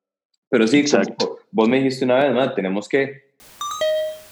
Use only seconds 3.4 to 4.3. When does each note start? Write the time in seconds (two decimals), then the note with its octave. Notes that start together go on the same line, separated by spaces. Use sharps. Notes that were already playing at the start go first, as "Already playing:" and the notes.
3.61 D6
3.71 D#6
3.81 D#5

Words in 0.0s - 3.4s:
Pero sí, como vos me dijiste una vez, ¿no? tenemos que,